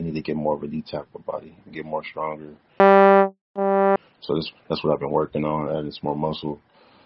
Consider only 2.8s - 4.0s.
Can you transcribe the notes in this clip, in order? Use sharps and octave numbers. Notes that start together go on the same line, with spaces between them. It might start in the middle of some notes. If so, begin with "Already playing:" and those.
Already playing: G3
G3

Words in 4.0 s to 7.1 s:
So that's that's what I've been working on, adding some more muscle.